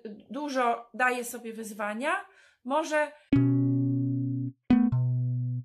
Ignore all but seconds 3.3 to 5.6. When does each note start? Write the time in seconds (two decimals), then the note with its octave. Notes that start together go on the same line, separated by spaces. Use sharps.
3.33 B2 C#4
4.70 A3 B3
4.92 B2